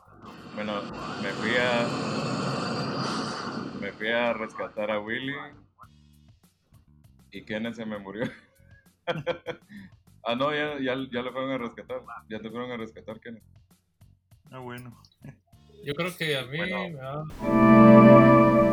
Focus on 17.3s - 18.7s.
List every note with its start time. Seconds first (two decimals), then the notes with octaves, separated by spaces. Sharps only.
17.41 C3 G3 A3 A#3 E4 D5